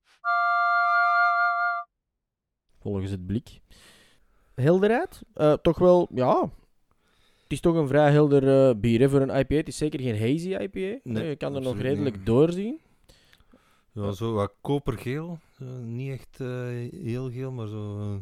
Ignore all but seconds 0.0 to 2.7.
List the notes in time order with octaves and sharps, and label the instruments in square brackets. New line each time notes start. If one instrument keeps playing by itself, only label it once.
[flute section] F5 D6 F6